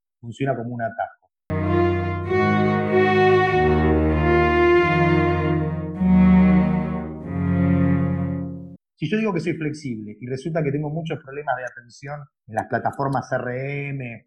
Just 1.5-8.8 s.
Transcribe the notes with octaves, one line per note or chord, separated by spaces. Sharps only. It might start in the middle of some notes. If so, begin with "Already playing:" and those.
Already playing: F#2 D#3
F4
G#2 D#3 F#4
F#4
D#2 D#3
F4
F2 D#3
D#2 D#3 F#3
F#2 C#3 F3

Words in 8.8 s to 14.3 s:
Si yo digo que soy flexible y resulta que tengo muchos problemas de atención en las plataformas CRM,